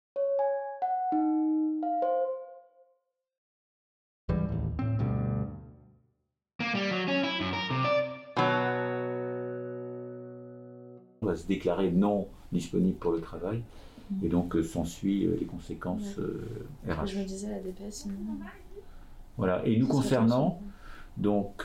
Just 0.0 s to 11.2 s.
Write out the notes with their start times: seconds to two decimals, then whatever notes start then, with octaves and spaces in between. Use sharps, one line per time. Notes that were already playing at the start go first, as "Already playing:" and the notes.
0.16 C#5
0.39 G#5
0.82 F#5
1.12 D#4
1.83 F5
2.02 C5
4.29 C#2 G#2 E3 G3
4.49 A1 D#2
4.79 A2 C4
4.99 D2 G2 B2
6.60 A#3
6.75 G3
6.91 F#3
7.08 C#4
7.23 E4
7.41 F#2
7.53 A#4
7.70 C3
7.84 D5
8.37 B2 F#3